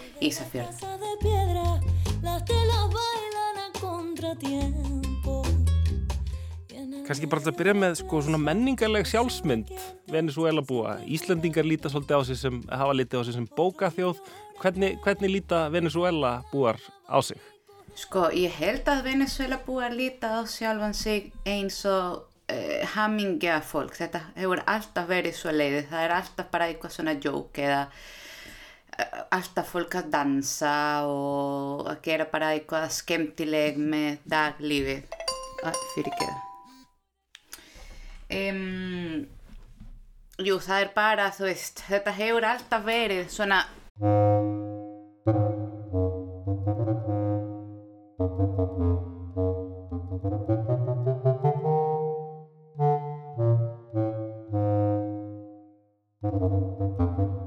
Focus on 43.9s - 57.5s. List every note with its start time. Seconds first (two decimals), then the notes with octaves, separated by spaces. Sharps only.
43.99 G#2
45.27 A2
45.33 G#2
45.91 F#2
46.47 G2
46.66 G#2
46.78 A#2
46.86 A2
47.04 G#2
48.20 F#2
48.39 G2
48.58 F#2
48.76 F2
49.34 F#2
49.91 F2
50.11 F#2
50.24 G2
50.30 G#2
50.49 A2
50.69 B2
50.87 B2
51.06 C3
51.25 C3
51.44 D3
51.63 D#3
52.78 D3
53.36 A#2
53.93 A2
54.51 G#2
56.23 G#2
56.31 G2
56.40 F#2
56.49 G2
56.80 G2
56.99 F2
57.18 G2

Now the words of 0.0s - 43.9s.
Ísafjörð. Kanski bara að byrja með sko, menningarleg sjálfsmynd Venezuela búa Íslendingar líta svolítið á sig sem hafa litið á sig sem bókaþjóð Hvernig, hvernig líta Venezuela búar á sig? Sko, ég held að Venezuela búið að líta á sjálfan sig eins og uh, hamingja fólk. Þetta hefur alltaf verið svo leiðið. Það er alltaf bara eitthvað svona joke eða uh, alltaf fólk að dansa og að gera bara eitthvað skemmtileg með daglífið. Ah, fyrir. Um, jú, það er bara, þú veist, þetta hefur alltaf verið svona